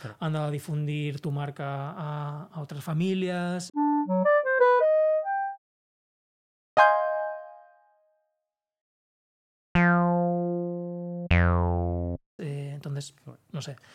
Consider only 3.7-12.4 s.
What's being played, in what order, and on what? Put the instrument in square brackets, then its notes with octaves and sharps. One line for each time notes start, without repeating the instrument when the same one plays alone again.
[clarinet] D4
F#3
D5
C5
B4
D#5
G5
[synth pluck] D#5 F5 G#5 C6 G6
[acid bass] F3
F2